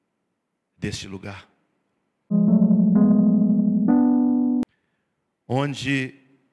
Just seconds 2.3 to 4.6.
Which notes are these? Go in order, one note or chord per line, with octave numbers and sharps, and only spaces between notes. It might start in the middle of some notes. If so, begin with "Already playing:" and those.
Already playing: F3 G#3
F#3 A3
G#3 B3
B3 D4